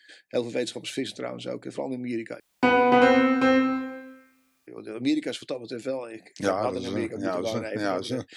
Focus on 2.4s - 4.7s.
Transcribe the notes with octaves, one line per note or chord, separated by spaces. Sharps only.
B3
B3
C4
C4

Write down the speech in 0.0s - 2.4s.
Heel veel wetenschappers vissen trouwens ook. En vooral in Amerika.